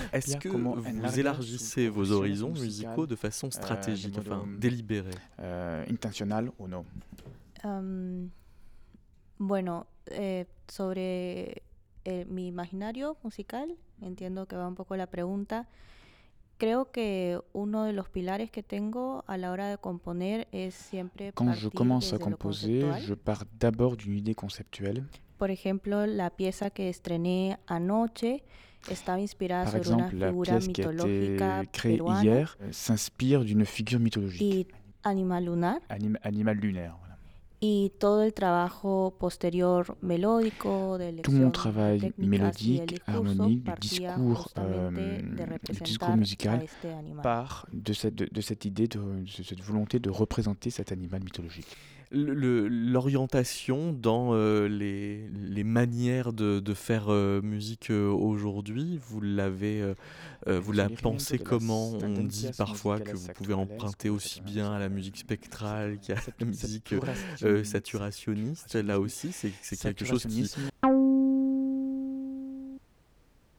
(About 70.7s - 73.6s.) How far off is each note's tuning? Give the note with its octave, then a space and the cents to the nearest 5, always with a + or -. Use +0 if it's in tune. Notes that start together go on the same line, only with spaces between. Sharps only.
C4 +35